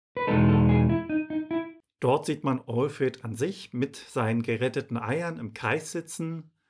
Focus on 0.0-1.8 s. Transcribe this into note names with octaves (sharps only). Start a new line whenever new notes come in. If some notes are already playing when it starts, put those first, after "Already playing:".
B4
E2 B2 G#3 B3 D#4 A4
A4
G#4
E4
D#4
D#4
E4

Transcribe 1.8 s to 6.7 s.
Dort sieht man Alfred an sich mit seinen geretteten Eiern im Kreis sitzen.